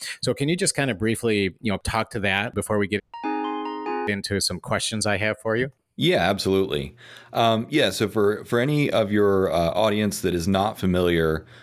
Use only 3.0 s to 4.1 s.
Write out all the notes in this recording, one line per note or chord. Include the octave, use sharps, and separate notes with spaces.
A#5
C4 D#4 G#4 G#5
C6
A#5
C4 F4 G#4 G#5